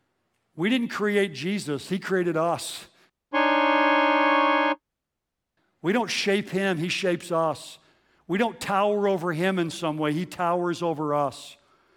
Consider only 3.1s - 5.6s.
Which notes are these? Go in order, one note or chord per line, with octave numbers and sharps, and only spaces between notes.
D4 D#4 C#5 G#5 C6 C#6